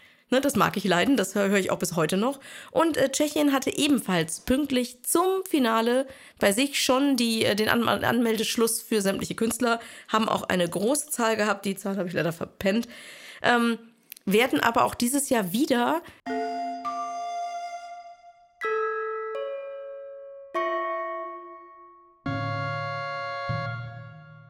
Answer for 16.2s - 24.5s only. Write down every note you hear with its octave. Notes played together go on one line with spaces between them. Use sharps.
C4 A4 F5
F5 D6
A4 E6 G#6 B6
C#5
F4 E5 C#6 A#6 C#7
A2 D3 C#4 C#5 F5
A#2 D#3